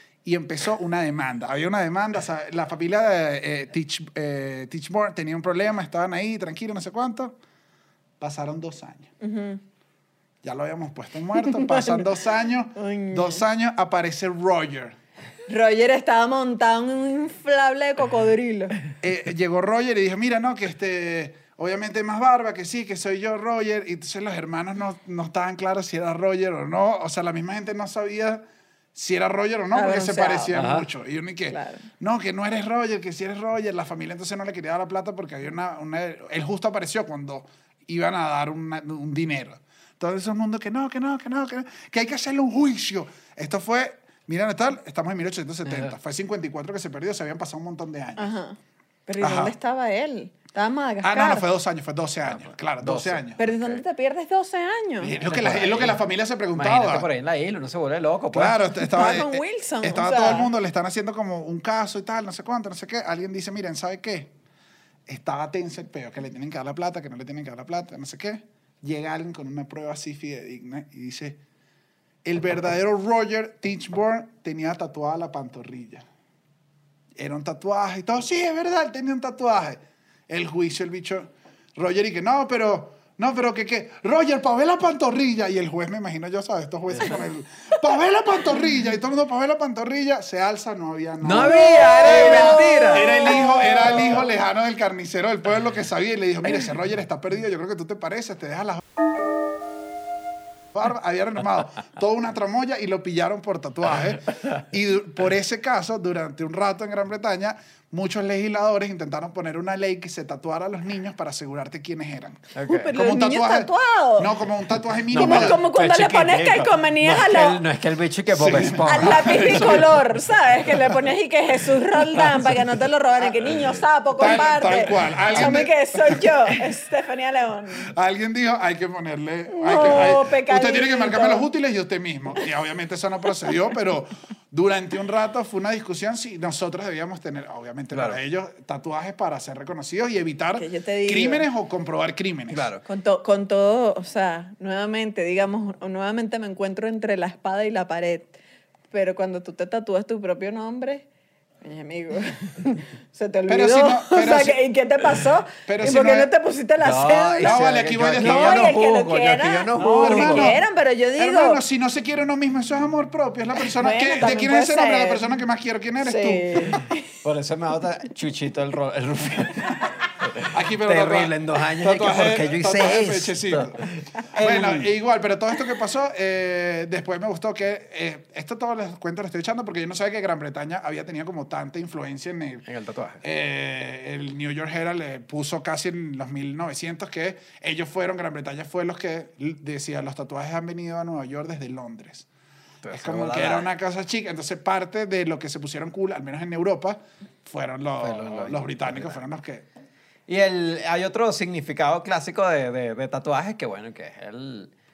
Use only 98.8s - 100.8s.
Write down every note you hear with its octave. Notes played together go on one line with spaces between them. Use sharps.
D#4 E5 A5 D#6
G#4 D5 E5 G5
F5